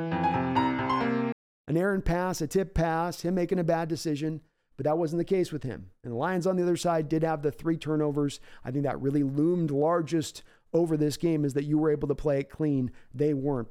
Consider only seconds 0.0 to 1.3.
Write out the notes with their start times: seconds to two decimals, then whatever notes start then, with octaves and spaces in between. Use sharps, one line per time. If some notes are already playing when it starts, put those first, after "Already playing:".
Already playing: E3
0.12 F2
0.24 G#5
0.34 C3
0.55 C2 A#5
0.79 C3
0.89 C6
1.00 A#3